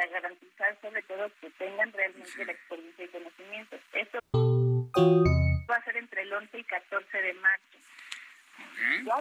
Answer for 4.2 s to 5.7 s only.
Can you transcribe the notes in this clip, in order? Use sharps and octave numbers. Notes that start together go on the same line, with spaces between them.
B2 G4 A4
E3 F4 F#4 C#5 G5 D#6
E2 C3 D#5 C#7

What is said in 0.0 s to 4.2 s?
garantizar sobre todo que tengan realmente la experiencia y conocimiento. Esto